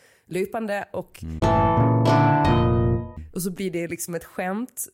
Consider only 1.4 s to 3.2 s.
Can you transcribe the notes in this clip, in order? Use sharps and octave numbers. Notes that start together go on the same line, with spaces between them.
F#1 A2 E3 A4
A#2 C#3
D3 D4 E4
F1 A#2 D#5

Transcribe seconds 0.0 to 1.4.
löpande och,